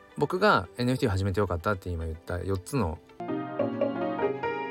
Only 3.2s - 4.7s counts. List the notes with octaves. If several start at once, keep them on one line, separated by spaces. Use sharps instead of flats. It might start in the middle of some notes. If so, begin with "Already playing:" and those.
Already playing: A#2 F3 F4
C3 D#4
A#2 C#4
C#4
F#3 F4
D#4
A#4
C3 G#4
A#4